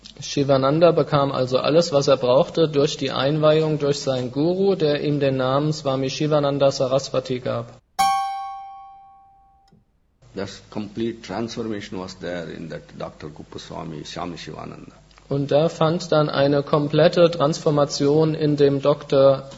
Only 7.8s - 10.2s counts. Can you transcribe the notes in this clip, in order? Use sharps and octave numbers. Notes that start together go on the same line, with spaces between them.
G5 C#6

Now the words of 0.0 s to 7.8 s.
Shivananda bekam also alles, was er brauchte, durch die Einweihung durch seinen Guru, der ihm den Namen Swami Shivananda Saraswati gab.